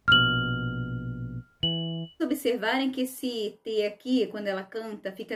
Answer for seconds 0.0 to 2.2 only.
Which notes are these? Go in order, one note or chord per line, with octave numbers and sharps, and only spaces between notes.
A#1 B2 F6 F#7
E3 F#7